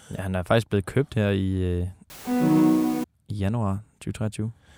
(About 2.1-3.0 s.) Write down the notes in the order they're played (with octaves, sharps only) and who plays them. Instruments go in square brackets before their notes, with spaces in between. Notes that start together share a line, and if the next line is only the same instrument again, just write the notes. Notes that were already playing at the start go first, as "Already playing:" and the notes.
[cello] B3
[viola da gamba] D#3 F#3
[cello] B3